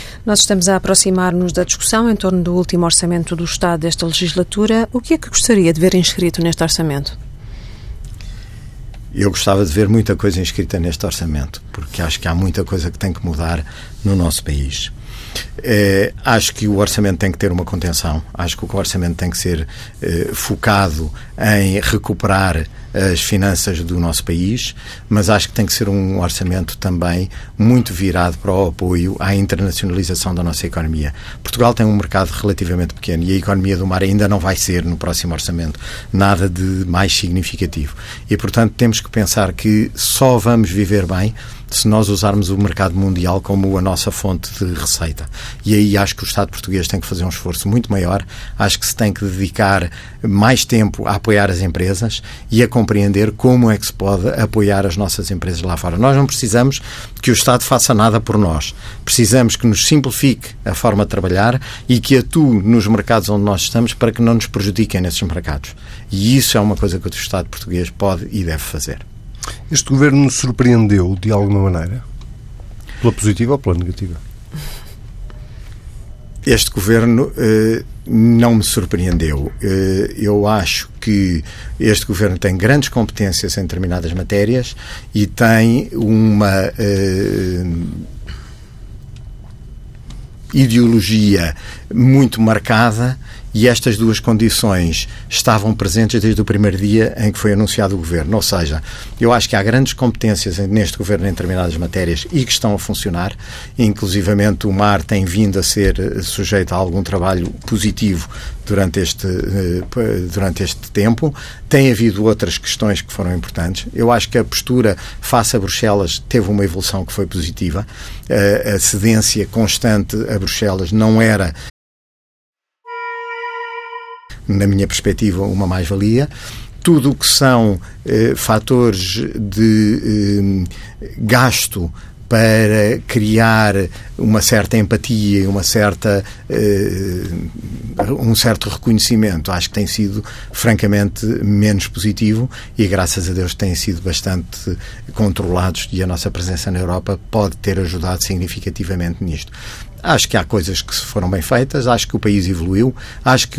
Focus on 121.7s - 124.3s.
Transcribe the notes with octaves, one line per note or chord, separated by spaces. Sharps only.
A#4 B5